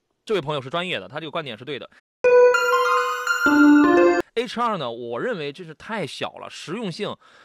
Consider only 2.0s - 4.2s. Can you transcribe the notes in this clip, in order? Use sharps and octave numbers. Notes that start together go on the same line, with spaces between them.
B4
F6
C6
D#6
F#6
F6
D4
F4
C5